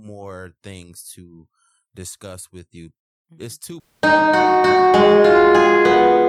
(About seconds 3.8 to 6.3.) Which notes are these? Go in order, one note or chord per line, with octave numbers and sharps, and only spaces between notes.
D#4
F#4
F#4
G#3
F4
G#4
B3